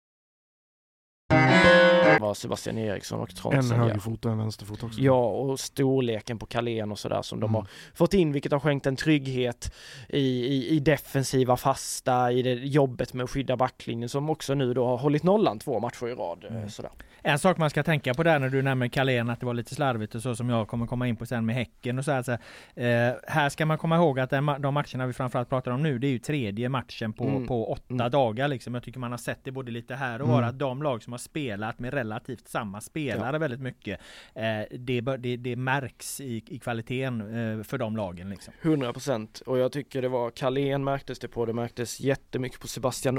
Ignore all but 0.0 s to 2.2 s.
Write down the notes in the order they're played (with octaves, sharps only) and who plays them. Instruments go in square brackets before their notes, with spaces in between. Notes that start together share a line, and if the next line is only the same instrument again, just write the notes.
[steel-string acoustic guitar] C3 [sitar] D#3
[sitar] F3 F#3 E4
[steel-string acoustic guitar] C5
[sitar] A#2 D3 D#3